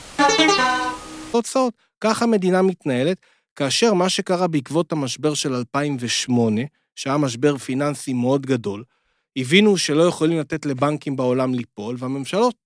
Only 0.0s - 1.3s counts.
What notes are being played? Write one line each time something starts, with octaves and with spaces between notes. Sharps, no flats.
C#4
A4
D#4
G4
B3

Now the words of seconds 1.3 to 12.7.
הוצאות. ככה המדינה מתנהלת, כאשר מה שקרה בעקבות המשבר של 2008, שהיה משבר פיננסי מאוד גדול, הבינו שלא יכולים לתת לבנקים בעולם ליפול, והממשלות